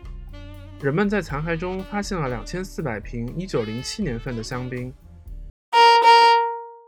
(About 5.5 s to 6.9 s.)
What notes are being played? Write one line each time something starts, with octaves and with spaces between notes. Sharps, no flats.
A#4
A#4